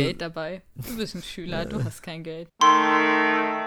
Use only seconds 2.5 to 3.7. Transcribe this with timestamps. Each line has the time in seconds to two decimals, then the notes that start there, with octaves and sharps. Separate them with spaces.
2.61 D#3 A3 C6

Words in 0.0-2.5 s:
Geld dabei. Du bist ein Schüler, du hast kein Geld.